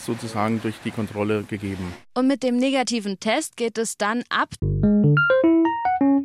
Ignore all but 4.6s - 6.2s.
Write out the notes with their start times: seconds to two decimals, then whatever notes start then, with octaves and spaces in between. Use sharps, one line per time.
4.62 G1
4.83 G#3
5.04 D3
5.17 F6
5.30 C5
5.44 E4
5.65 A#5
5.85 F#5
6.01 C#4